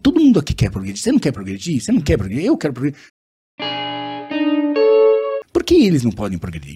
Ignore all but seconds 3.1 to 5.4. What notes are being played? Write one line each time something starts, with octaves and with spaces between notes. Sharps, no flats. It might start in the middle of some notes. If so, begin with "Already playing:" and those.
D4 G#4
D4 D#4
A4 C#5